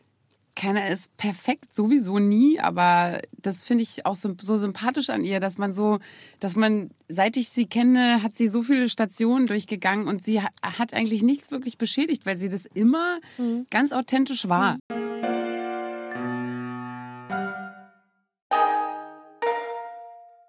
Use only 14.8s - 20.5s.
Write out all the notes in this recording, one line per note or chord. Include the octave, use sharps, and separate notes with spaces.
A#3 G#4 F5
A#3 F4 C5 D5 F5 F#5
B2 A6
G3 F5 F#5 F6
D#3 G#4 G5
A#4 F5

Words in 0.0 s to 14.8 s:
keiner ist perfekt, sowieso nie. Aber das finde ich auch so, so sympathisch an ihr, dass man so, dass man, seit ich sie kenne, hat sie so viele Stationen durchgegangen und sie hat, hat eigentlich nichts wirklich beschädigt, weil sie das immer ganz authentisch war.